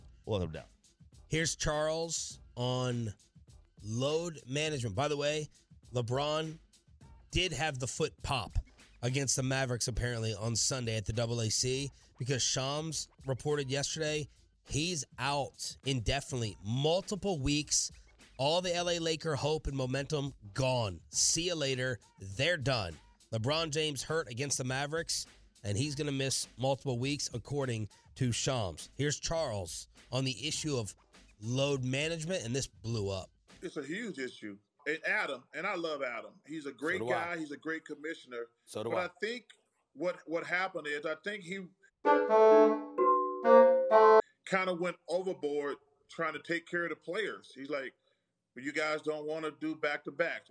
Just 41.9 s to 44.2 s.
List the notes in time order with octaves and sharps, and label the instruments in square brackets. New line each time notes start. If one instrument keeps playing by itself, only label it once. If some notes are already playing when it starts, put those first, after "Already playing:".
[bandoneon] D4 [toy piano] G#4 B4 D5
[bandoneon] A3
[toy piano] D4
F#4 B4
[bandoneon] A#3 [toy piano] C5
[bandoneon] A3 [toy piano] E5 G#5 C6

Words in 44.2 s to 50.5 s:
kind of went overboard trying to take care of the players. He's like, well, you guys don't want to do back to backs.